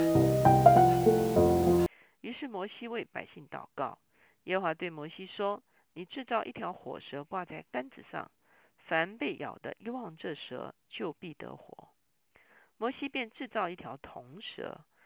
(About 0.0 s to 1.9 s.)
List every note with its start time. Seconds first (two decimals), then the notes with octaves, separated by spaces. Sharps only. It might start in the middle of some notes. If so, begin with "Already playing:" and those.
Already playing: E3 D#5
0.15 C2
0.45 C2 G5
0.66 F5
0.76 F3 F#5
1.06 A3
1.36 F2
1.67 F3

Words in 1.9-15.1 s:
于是摩西为百姓祷告，耶和华对摩西说：“你制造一条火蛇挂在杆子上。”凡被咬的，一望这蛇，就必得活。摩西便制造一条铜蛇，